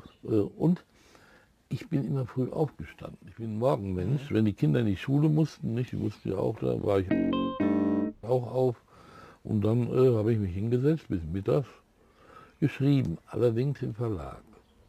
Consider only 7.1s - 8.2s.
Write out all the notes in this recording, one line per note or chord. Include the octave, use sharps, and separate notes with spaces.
F#1 D#4
C5
G2 A3 D#4